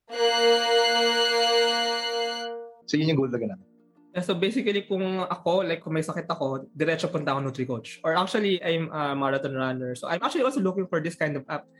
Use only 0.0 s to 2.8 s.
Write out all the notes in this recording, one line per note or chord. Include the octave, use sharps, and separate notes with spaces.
A#3 F#6 C7